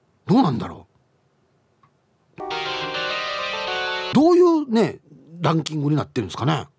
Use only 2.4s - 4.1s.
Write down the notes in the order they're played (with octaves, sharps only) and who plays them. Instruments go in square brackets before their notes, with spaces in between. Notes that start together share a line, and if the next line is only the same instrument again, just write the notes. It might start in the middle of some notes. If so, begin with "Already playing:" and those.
Already playing: [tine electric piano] D#4 F#4 G4
[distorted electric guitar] D#3 [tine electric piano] A#4
[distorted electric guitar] D3 [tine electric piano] C5
[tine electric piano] C5
[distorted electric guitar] F#3 [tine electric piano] D5
[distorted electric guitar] G3 [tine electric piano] D#5
[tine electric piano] D5
C5
A4
[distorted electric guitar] F#3 [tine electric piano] F#4
[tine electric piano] A4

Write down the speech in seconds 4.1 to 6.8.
どういうねランキングになってるんですかね。